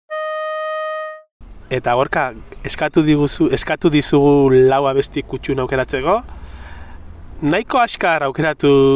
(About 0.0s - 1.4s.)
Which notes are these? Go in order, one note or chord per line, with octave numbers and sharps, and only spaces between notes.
D#5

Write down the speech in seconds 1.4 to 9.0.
Eta gorka, eskatu diguzu, eskatu dizugu lau abesti kutxun aukeratzeko. Nahiko askar aukeratu